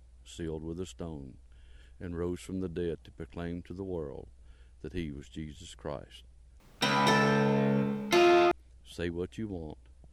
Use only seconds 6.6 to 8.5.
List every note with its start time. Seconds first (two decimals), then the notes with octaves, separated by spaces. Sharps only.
6.82 C#2 G5 B5
7.07 A4 G5
8.12 F4 A4 D#5